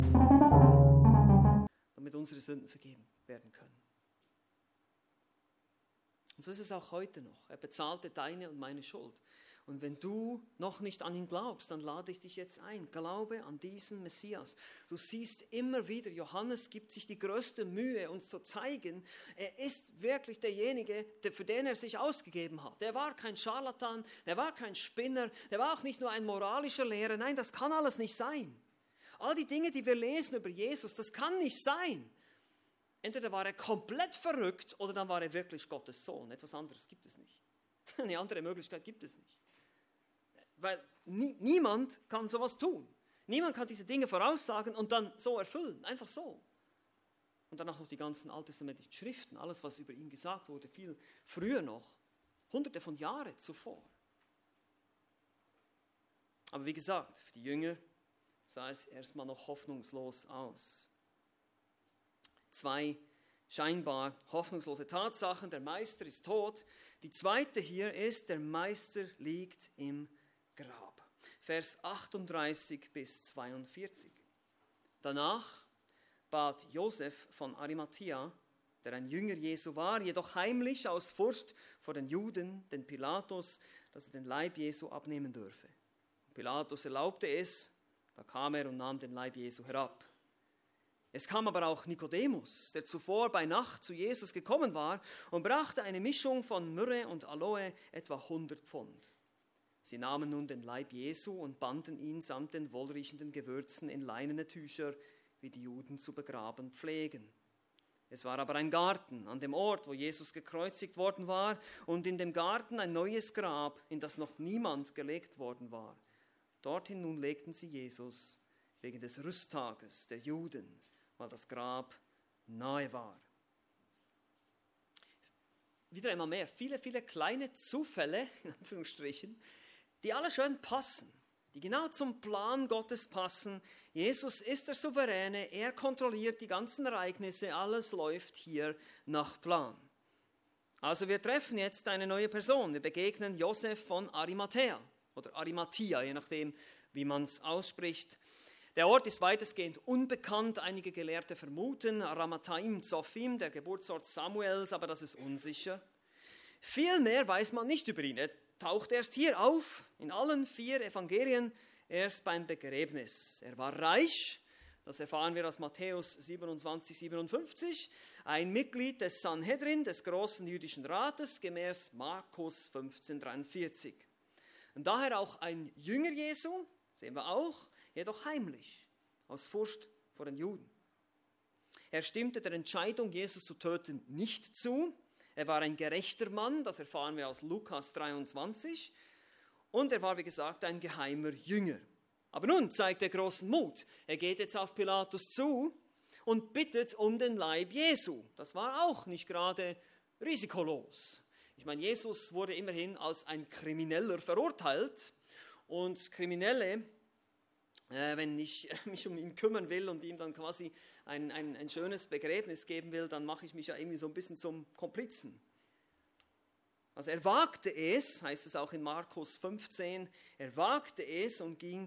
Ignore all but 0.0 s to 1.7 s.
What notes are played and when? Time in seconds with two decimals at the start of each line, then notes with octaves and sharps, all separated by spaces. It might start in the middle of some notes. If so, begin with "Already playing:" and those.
Already playing: E2 C3
0.15 B3
0.20 C4
0.30 C#4
0.41 D4
0.51 D#2 C#3
0.61 C4
1.05 A3
1.14 G#3
1.29 G3
1.45 G#3